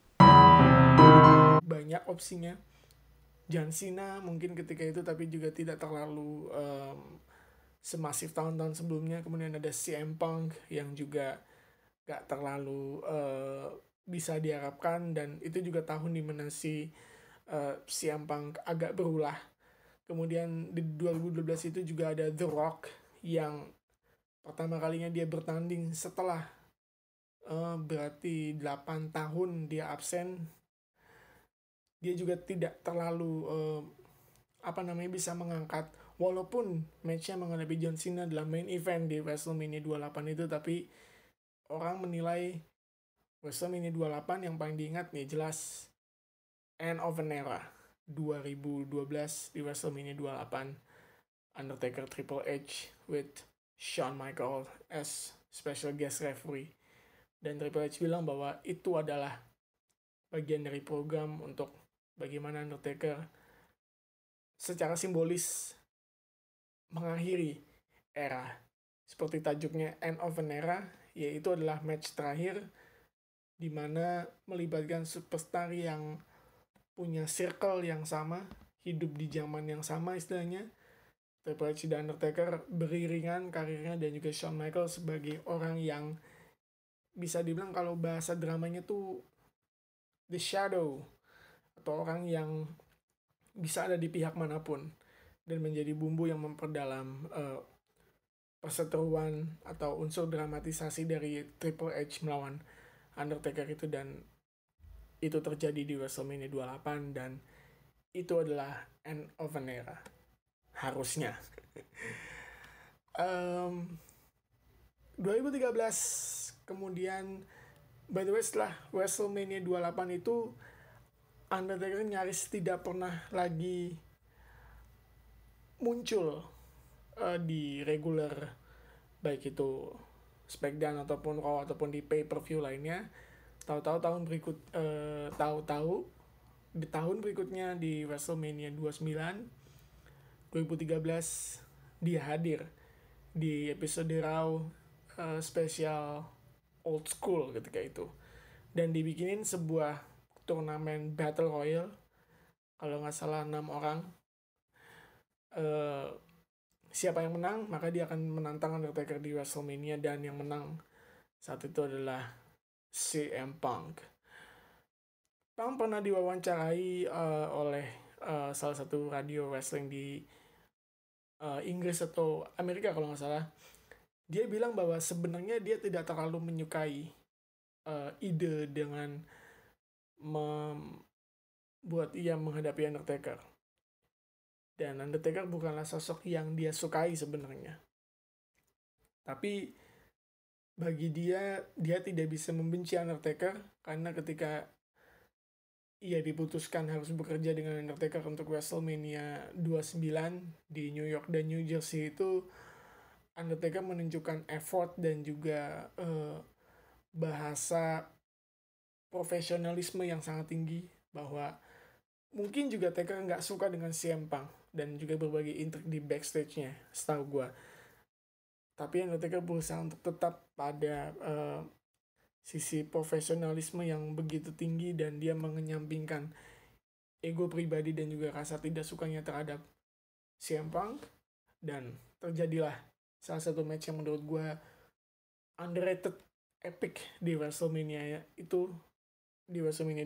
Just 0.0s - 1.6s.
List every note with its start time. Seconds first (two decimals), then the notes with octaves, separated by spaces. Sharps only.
0.20 E2 B5
0.59 C3
0.98 D#3 B5
1.24 C6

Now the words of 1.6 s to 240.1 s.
banyak opsinya John Cena mungkin ketika itu tapi juga tidak terlalu em, semasif tahun-tahun sebelumnya. Kemudian ada CM Punk yang juga gak terlalu eh, bisa diharapkan. Dan itu juga tahun di mana si eh, CM Punk agak berulah. Kemudian di 2012 itu juga ada The Rock yang pertama kalinya dia bertanding setelah eh, berarti 8 tahun dia absen dia juga tidak terlalu eh, apa namanya bisa mengangkat. Walaupun matchnya menghadapi John Cena dalam main event di WrestleMania 28 itu tapi orang menilai WrestleMania 28 yang paling diingat nih jelas End of an Era 2012 di WrestleMania 28 Undertaker Triple H with Shawn Michaels as special guest referee. Dan Triple H bilang bahwa itu adalah bagian dari program untuk bagaimana Undertaker secara simbolis mengakhiri era seperti tajuknya End of an Era yaitu adalah match terakhir di mana melibatkan superstar yang punya circle yang sama, hidup di zaman yang sama istilahnya. Triple H dan Undertaker beriringan karirnya dan juga Shawn Michaels sebagai orang yang bisa dibilang kalau bahasa dramanya tuh the shadow atau orang yang bisa ada di pihak mana pun dan menjadi bumbu yang memperdalam eh, perseteruan atau unsur dramatisasi dari Triple H melawan Undertaker itu dan itu terjadi di WrestleMania 28 dan itu adalah end of an era harusnya. Em, 2013 kemudian by the way setelah WrestleMania 28 itu Undertaker nyaris tidak pernah lagi muncul eh, di regular baik itu SmackDown ataupun Raw ataupun di pay per view lainnya. Tahu-tahu tahun berikut eh, tahu-tahu di tahun berikutnya di WrestleMania 29 2013 dia hadir di episode Raw eh, spesial old school ketika itu. Dan dibikinin sebuah turnamen battle royale kalau nggak salah enam orang eh siapa yang menang maka dia akan menantang Undertaker di WrestleMania dan yang menang saat itu adalah CM Punk. Punk pernah diwawancarai eh, oleh eh, salah satu radio wrestling di eh, Inggris atau Amerika kalau nggak salah. Dia bilang bahwa sebenarnya dia tidak terlalu menyukai eh, ide dengan membuat ia menghadapi Undertaker dan Undertaker bukanlah sosok yang dia sukai sebenarnya. Tapi bagi dia, dia tidak bisa membenci Undertaker karena ketika ia diputuskan harus bekerja dengan Undertaker untuk WrestleMania 29 di New York dan New Jersey itu Undertaker menunjukkan effort dan juga eh, bahasa profesionalisme yang sangat tinggi bahwa mungkin juga Taker nggak suka dengan CM Punk dan juga berbagai intrik di backstage-nya setahu gue tapi Undertaker berusaha untuk tetap pada eh, sisi profesionalisme yang begitu tinggi dan dia mengenyampingkan ego pribadi dan juga rasa tidak sukanya terhadap CM Punk dan terjadilah salah satu match yang menurut gue underrated epic di WrestleMania itu di WrestleMania